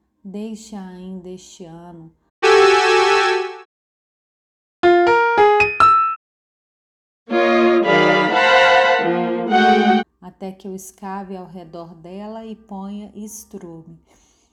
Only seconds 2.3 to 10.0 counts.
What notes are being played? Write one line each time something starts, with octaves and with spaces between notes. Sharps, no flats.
F#4 G4 A4 G#5 E6
F4
A#4
G#4
D#7
E6
A#3 F4 C#5 D#5
D#3 F#3 G#4 D5 F5 B5
A#4 C5 F5 F#5 A5 B5
F3 A#3
G#3 A3 F#4 F#5 G5